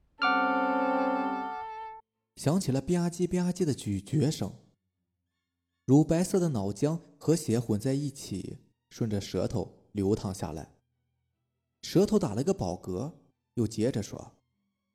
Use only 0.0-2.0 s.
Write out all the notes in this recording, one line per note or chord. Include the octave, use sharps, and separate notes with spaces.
G3 C4 C#4 A4 F#5 D6 F6